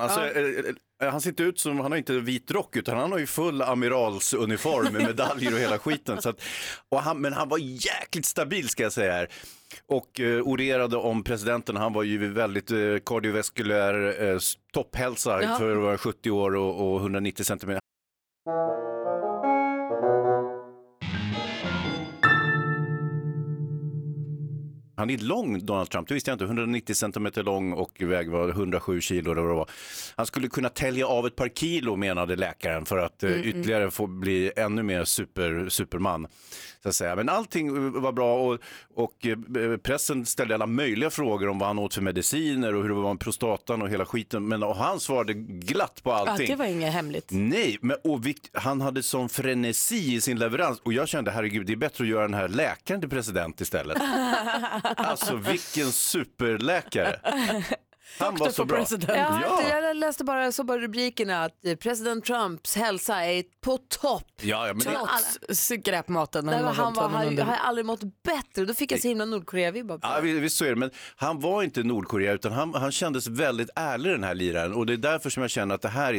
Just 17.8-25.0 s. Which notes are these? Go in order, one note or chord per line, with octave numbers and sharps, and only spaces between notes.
E3
A#2
F3
G#3
C#4
A#2
B2
B2
F#2 E3
G#2 G6
A#3 D4 E4 G4 G#5
C#5 D#5
G1 F2 F3 F6
D#3 E3 C#4 F5
A#2 D3 D#3 E6 A6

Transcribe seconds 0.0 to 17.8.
Alltså, Ja. eh, eh, han ser inte ut som, han har inte vit rock utan han har ju full amiralsuniform med medaljer och hela skiten. Så att, och han, men han var jäkligt stabil ska jag säga här. Och eh, orerade om presidenten, han var ju väldigt eh, kardiovaskulär eh, topphälsa Ja. för att vara 70 år och, och 190 centimeter.